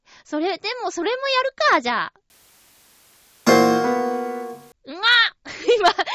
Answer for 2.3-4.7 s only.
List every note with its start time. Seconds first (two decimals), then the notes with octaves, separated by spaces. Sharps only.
3.47 A#2 E3 A#3 F4 F#4 C5
3.84 B3